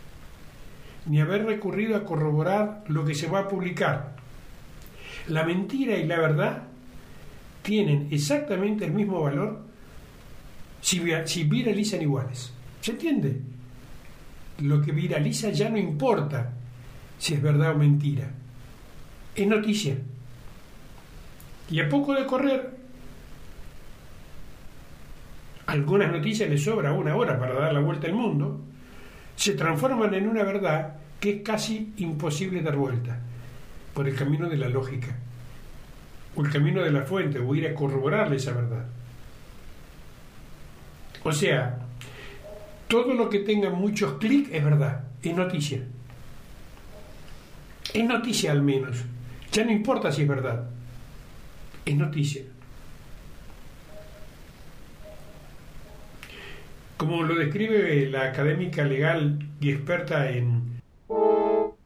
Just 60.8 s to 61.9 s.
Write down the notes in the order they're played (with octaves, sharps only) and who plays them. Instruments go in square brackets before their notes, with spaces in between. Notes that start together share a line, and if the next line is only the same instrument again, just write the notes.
[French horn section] G#3 A3 E4 G#4 A4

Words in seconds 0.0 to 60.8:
ni haber recurrido a corroborar lo que se va a publicar, la mentira y la verdad tienen exactamente el mismo valor si, viralizan iguales. ¿Se entiende? lo que viraliza ya no importa si es verdad o mentira. Es noticia. Y a poco de correr, algunas noticias le sobra una hora para dar la vuelta al mundo, se transforman en una verdad que es casi imposible dar vuelta por el camino de la lógica, o el camino de la fuente, o ir a corroborarle esa verdad. O sea, todo lo que tenga muchos clics es verdad, es noticia. Es noticia al menos. Ya no importa si es verdad. Es noticia. Como lo describe la académica legal y experta en